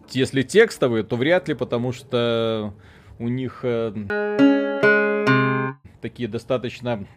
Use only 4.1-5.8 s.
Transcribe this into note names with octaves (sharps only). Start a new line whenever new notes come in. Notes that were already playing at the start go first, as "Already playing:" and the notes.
Already playing: G#3
C#4
G#3
C3